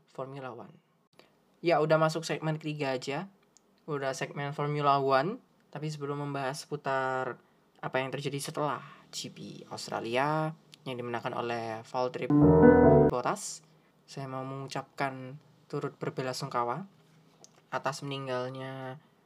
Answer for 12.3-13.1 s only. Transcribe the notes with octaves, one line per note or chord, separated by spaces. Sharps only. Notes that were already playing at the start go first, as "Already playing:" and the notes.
Already playing: D3
E1
B3
D2